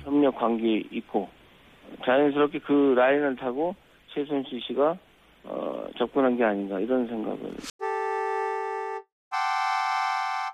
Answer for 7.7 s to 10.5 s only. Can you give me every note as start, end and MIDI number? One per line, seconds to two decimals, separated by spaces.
7.81 8.97 67
7.81 8.97 69
9.32 10.48 78
9.32 10.48 79
9.32 10.48 81
9.32 10.48 84
9.32 10.48 86
9.32 10.48 88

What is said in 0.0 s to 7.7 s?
협력 관계 있고 자연스럽게 그 라인을 타고 최순실 씨가 어, 접근한 게 아닌가 이런 생각을